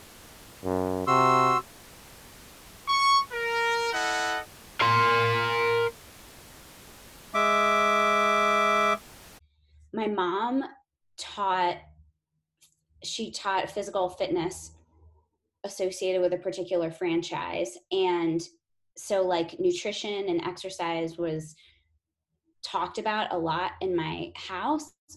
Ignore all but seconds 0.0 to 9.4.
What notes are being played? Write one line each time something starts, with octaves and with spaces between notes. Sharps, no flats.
F#2
C3 F#4 C6 E6
C#6
A#4
E4 A4 D#5 F#5
A#4 C6
G#3 E5 D6